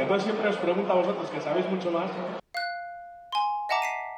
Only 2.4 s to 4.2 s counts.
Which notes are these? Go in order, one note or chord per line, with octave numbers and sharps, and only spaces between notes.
F5 F#6
G#5 C6
D#5 E5 F#5 A5 A#5 D6
B6 C7 D#7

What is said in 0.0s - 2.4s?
Entonces siempre os pregunto a vosotros, que sabéis mucho más,